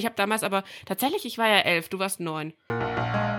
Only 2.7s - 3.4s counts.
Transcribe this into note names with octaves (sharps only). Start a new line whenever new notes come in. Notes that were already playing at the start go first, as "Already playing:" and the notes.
Already playing: A#2 F#5
A#1
A#1
G#3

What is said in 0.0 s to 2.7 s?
Ich habe damals aber, tatsächlich, ich war ja elf, du warst neun.